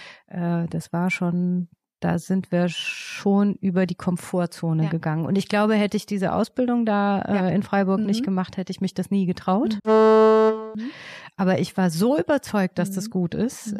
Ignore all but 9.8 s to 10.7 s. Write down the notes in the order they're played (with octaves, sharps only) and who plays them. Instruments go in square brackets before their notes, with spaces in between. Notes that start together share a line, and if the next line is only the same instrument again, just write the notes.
[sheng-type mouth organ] A3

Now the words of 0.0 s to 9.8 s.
äh, das war schon da sind wir schon über die Komfortzone ja. gegangen. Und ich glaube, hätte ich diese Ausbildung da äh, ja. in Freiburg mhm. nicht gemacht, hätte ich mich das nie getraut.